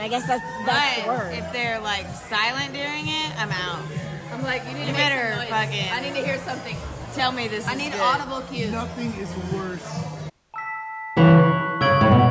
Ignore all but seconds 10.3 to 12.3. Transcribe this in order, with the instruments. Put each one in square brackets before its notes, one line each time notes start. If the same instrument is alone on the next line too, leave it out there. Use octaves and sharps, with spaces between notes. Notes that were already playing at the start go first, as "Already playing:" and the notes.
[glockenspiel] A5 E6 B6
[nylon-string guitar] C#3 E3 [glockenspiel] C#6 F#6 B6 F#7
[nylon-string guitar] C#3 [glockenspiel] C#6 E6 G#6 D7 F#7
[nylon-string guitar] A2
B2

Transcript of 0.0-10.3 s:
I guess that's that's the But word. if they're like silent during it, I'm out. I'm like, you need You better fucking I need to hear something. Tell me this. I is need good. audible cues. Nothing is worse